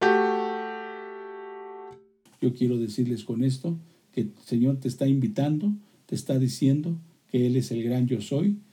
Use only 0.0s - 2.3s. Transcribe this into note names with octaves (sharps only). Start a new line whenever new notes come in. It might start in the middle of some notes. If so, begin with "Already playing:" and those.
A3 F#4 G4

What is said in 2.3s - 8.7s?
yo quiero decirles con esto que el Señor te está invitando, te está diciendo que Él es el gran yo soy,